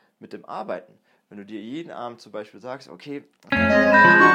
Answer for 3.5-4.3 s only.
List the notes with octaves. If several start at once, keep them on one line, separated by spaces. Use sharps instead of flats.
F2 A3 C#4 C7
G#3 C4 D#5
B5 G6 A#6 E7
F3 G#3
D4 F#4 C#6